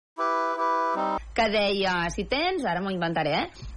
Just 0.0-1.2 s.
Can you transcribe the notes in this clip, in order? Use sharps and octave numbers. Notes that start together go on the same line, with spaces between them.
E4 G4 B4
E4 G4 B4
G3 C4 D#4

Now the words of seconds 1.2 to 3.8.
que deia, si tens, ara m'ho inventaré, eh?